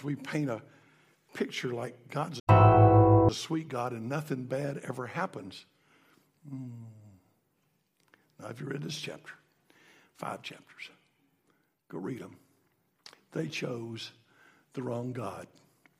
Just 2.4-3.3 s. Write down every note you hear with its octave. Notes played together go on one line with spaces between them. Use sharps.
A1 G#2 F#4 E5 G5 B5